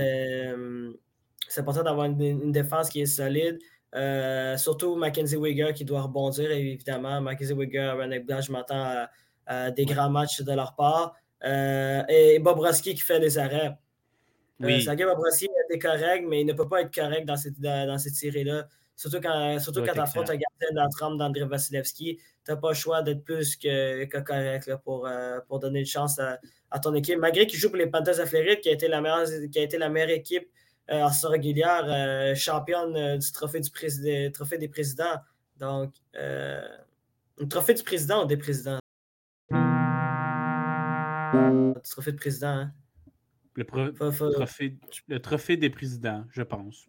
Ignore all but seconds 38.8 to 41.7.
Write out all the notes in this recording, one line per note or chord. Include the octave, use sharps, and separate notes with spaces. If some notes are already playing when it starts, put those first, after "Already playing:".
C3 D#3 E3 B3
C3 B3 D#5 E5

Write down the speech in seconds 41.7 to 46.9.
Du trophée de président, hein? Le, trophée, des présidents, je pense.